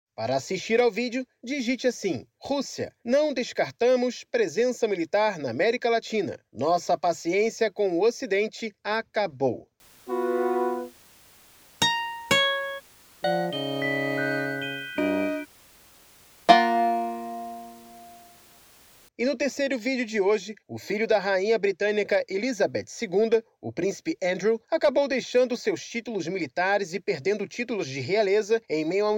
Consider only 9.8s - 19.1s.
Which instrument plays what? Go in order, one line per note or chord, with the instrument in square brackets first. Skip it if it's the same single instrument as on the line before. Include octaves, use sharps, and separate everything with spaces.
[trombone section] B3 F4 B4 [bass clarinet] F#4
[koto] A#5
C#5
[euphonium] F3 [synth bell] D5 [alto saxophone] F#5
[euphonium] C#3 [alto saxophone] D#4 [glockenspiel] G7
[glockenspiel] B6
F#6 G6
D#7 G7
[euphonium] G2 [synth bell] D4 D7 [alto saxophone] D#5
[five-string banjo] A#3 F4 F#5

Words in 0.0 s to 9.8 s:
Para assistir ao vídeo, digite assim: Rússia. Não descartamos presença militar na América Latina. Nossa paciência com o Ocidente acabou.